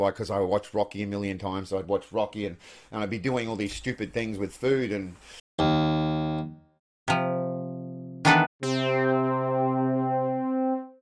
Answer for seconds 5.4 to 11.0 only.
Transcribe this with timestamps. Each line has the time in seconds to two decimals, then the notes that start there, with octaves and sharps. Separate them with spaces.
5.59 D#2
7.08 C3 F3
8.25 D#3 E3 B3 D4 A4 B4
8.63 C3 C4